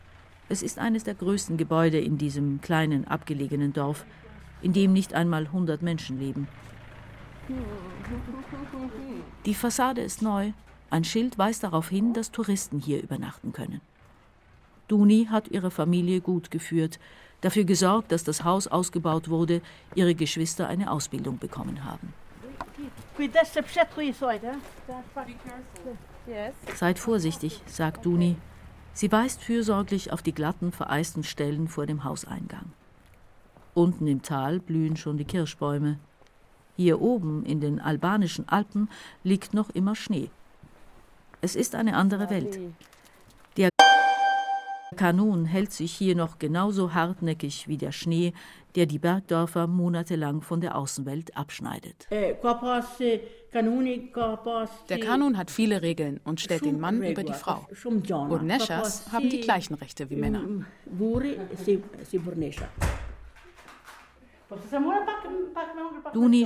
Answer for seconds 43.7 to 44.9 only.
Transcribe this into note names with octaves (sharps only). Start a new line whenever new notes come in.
G5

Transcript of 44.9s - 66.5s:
Kanun hält sich hier noch genauso hartnäckig wie der Schnee, der die Bergdörfer monatelang von der Außenwelt abschneidet. Äh, der Kanun hat viele Regeln und stellt den Mann über die Frau. Burneschas haben die gleichen Rechte wie Männer. Duni